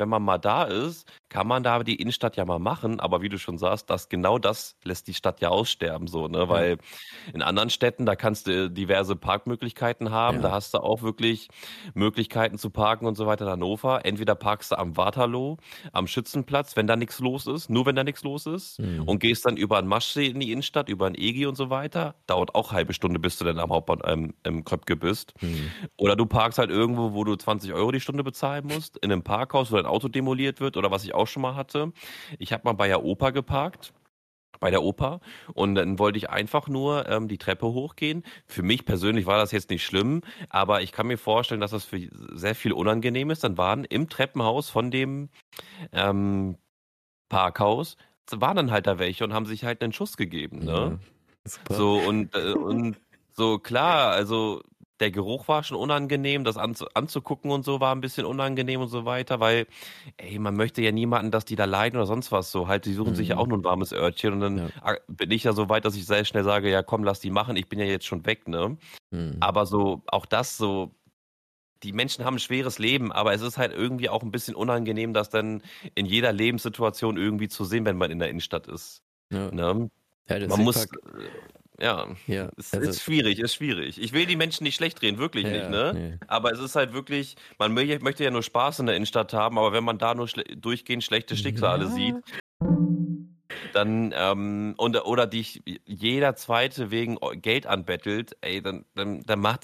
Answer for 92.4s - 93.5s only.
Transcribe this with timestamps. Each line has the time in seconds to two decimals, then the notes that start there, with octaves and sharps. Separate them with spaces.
92.61 E3
92.65 F3
92.68 D4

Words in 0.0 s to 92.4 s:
Wenn man mal da ist, kann man da die Innenstadt ja mal machen, aber wie du schon sagst, das genau das lässt die Stadt ja aussterben, so, ne, weil in anderen Städten, da kannst du diverse Parkmöglichkeiten haben, ja. da hast du auch wirklich Möglichkeiten zu parken und so weiter in Hannover. Entweder parkst du am Waterloo, am Schützenplatz, wenn da nichts los ist, nur wenn da nichts los ist, mhm. und gehst dann über einen Maschsee in die Innenstadt, über einen EGI und so weiter. Dauert auch halbe Stunde, bis du dann am Hauptbahnhof ähm, im Kröpke bist. Mhm. Oder du parkst halt irgendwo, wo du 20 Euro die Stunde bezahlen musst, in einem Parkhaus, wo dein Auto demoliert wird oder was ich auch schon mal hatte. Ich habe mal bei der Oper geparkt bei der Oper und dann wollte ich einfach nur ähm, die Treppe hochgehen. Für mich persönlich war das jetzt nicht schlimm, aber ich kann mir vorstellen, dass das für sehr viel unangenehm ist. Dann waren im Treppenhaus von dem ähm, Parkhaus waren dann halt da welche und haben sich halt einen Schuss gegeben. Ne? Ja, so und äh, und so klar, also der Geruch war schon unangenehm, das anzu anzugucken und so war ein bisschen unangenehm und so weiter, weil, ey, man möchte ja niemanden, dass die da leiden oder sonst was so. Halt, die suchen mhm. sich ja mhm. auch nur ein warmes Örtchen und dann ja. bin ich ja so weit, dass ich sehr schnell sage, ja komm, lass die machen, ich bin ja jetzt schon weg, ne? Mhm. Aber so, auch das so, die Menschen haben ein schweres Leben, aber es ist halt irgendwie auch ein bisschen unangenehm, das dann in jeder Lebenssituation irgendwie zu sehen, wenn man in der Innenstadt ist. Ja. Ne? Ja, man muss, ja, ja es also, ist schwierig, ist schwierig. Ich will die Menschen nicht schlecht drehen, wirklich ja, nicht, ne? Nee. Aber es ist halt wirklich, man möchte ja nur Spaß in der Innenstadt haben, aber wenn man da nur schle durchgehend schlechte Schicksale ja. sieht,